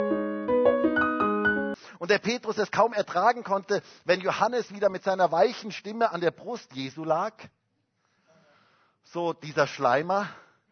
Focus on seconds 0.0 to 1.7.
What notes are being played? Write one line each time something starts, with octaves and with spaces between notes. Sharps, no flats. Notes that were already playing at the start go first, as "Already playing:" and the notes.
Already playing: G#3 C#5
D#4
B3 B4
C#5
D#4
F#6
D#6
G#3 D#6
F#6
C#4